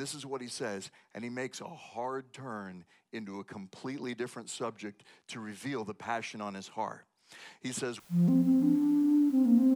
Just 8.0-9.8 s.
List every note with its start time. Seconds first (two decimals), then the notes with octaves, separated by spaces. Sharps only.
8.10 F3
8.28 C4
8.45 C4
8.62 D4
9.32 C4
9.45 A#3
9.58 C4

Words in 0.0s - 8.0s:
this is what he says. And he makes a hard turn into a completely different subject to reveal the passion on his heart. He says,